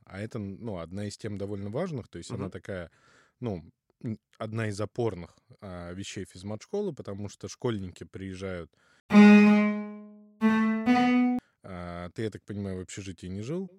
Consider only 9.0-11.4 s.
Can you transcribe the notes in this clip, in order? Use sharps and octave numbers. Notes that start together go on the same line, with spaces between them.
G#3
A3
B3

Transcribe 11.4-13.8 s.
а, ты, я так понимаю, в общежитии не жил?